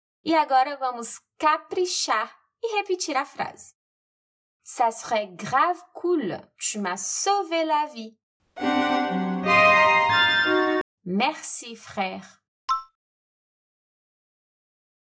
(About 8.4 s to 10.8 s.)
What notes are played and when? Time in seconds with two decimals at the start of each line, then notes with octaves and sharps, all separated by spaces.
8.58 C4 D4 G4 F#5
9.08 F#3
9.45 G4 D#5 F5 C6 D#6
9.76 A#5 C6
10.09 F6 G6 A6
10.44 D#4 F#4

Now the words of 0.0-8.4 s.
E agora vamos caprichar e repetir a frase. Ça serait grave cool. Tu m'as sauvé la vie.